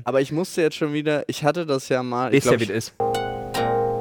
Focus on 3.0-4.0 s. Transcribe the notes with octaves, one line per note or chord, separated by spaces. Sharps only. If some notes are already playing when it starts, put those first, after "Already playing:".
Already playing: A#2 G#3 C4
F#5
A#2 G#3 C4 A#5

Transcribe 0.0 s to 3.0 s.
Aber ich musste jetzt schon wieder, ich hatte das ja mal. Ich, glaub, ja, wie ist.